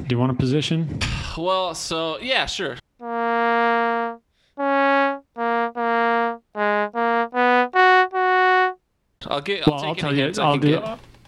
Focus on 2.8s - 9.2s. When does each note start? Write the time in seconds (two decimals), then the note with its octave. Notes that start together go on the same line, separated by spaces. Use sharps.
3.02 A#3
4.60 C#4
5.38 A#3
5.77 A#3
6.57 G#3
6.95 A#3
7.35 B3
7.75 F#4
8.14 F#4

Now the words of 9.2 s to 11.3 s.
I'll get. I'll Well, take I'll tell you. I'll do get.